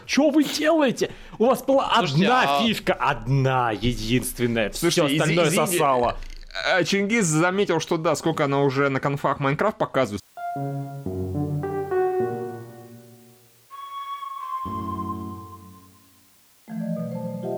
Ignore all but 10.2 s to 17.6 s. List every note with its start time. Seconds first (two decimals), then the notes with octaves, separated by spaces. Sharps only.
10.37 F5
10.56 C#3
11.06 F#2
11.35 D3
11.63 G4
11.91 F#4
12.20 A#2
13.71 C#6
14.39 C6
14.65 F#2 A2
16.68 E3 F3 A3
16.81 D5 D#5
16.97 B2 F#3
17.12 C5 A5
17.25 C5
17.43 F4 G4 D#5 E5 F#5